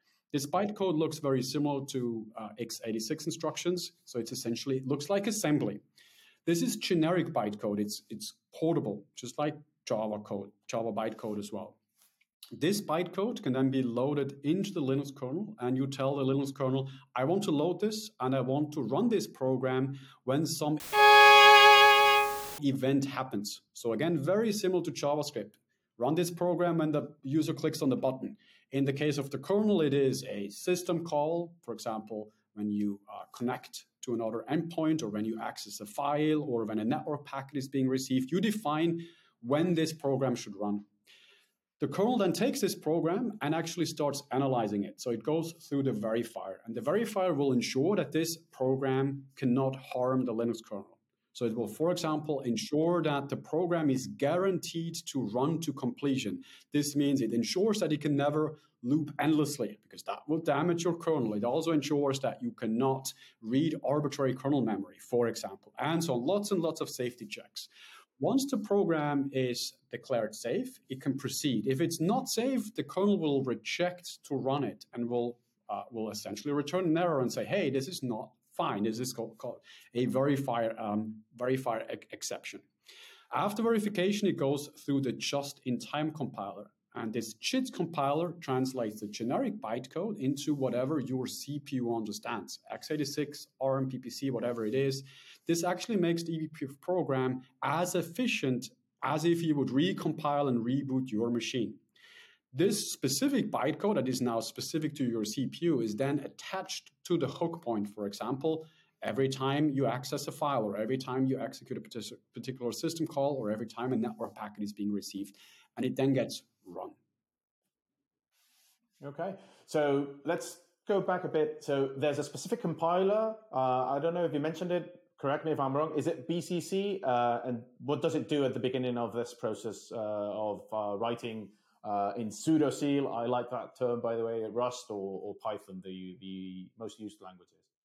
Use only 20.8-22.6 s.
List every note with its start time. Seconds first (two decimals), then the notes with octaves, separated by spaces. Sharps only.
20.95 G#4 C#5